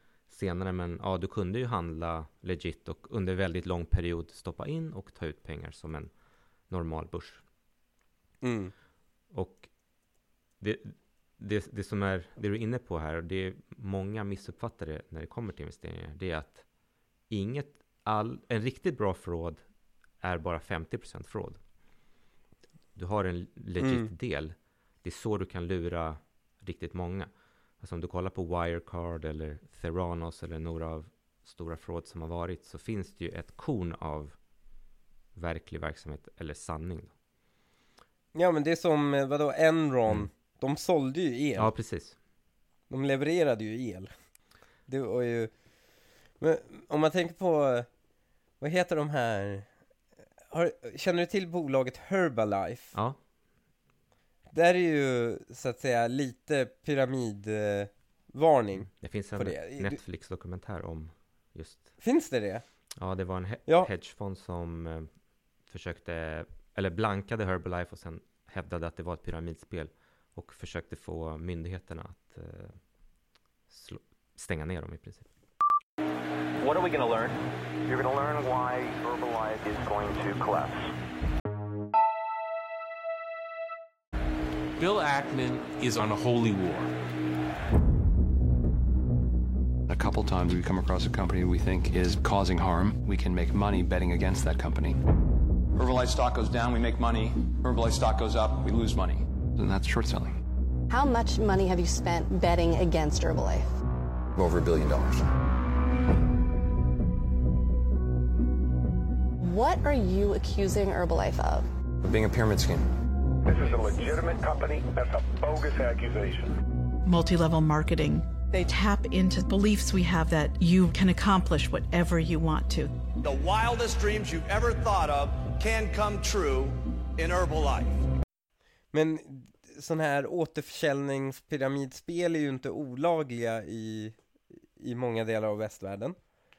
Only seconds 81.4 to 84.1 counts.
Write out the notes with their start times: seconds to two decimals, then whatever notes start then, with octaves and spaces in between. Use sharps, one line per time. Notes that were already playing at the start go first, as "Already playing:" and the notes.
81.45 G#2
81.94 E5 A5